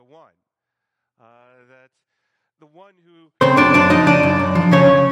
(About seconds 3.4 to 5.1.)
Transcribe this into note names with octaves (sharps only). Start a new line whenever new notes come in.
C#3 C4 C5
F#2 D4 D5
F#2 D4 D5
F3 D#4 D#5
C#3 D4 D5
F#2
F#2
F3
C#3 C#4 C#5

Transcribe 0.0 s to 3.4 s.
one. Uh, that the one who